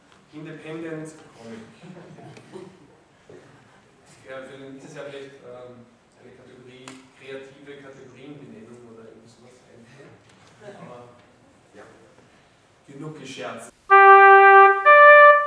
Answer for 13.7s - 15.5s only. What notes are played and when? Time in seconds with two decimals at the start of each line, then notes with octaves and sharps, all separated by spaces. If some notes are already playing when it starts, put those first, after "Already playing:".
13.90 G4
14.85 D5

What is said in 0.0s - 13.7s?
Independent Comic. Ja, für dieses Jahr vielleicht ähm, eine Kategorie kreative Kategorienbenennung oder irgendwie sowas einfallen. Aber ja, genug gescherzt.